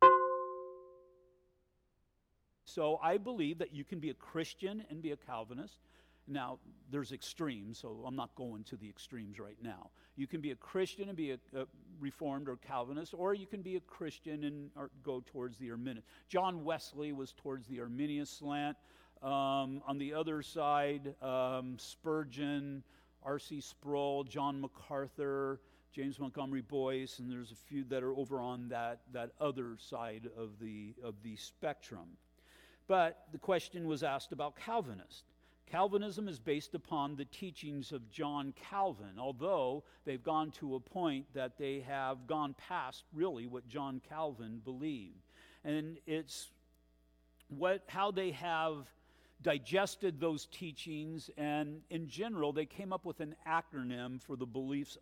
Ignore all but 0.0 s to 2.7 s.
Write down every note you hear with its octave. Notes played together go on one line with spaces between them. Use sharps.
F#4 C5 C6